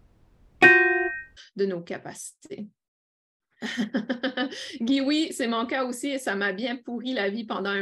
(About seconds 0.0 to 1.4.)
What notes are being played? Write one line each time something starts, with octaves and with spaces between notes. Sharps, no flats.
F4 F#4 G6 A#6 D#7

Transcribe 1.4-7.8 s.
de nos capacités. Guy, oui, c'est mon cas aussi et ça m'a bien pourri la vie pendant un